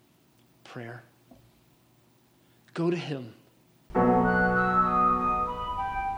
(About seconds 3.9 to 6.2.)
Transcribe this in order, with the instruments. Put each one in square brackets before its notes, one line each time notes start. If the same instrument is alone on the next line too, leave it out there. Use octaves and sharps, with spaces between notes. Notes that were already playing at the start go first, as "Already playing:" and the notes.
[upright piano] B2 F#3 B3 F#4 A4
[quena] F#6
E6
D#6
D#6
B5
G5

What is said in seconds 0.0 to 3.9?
prayer. Go to Him,